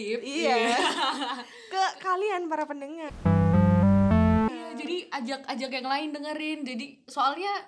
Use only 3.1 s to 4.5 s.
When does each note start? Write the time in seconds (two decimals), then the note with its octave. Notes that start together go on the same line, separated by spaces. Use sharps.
3.25 G2 E3
3.53 G2 F3
3.83 G3
4.11 F2 A3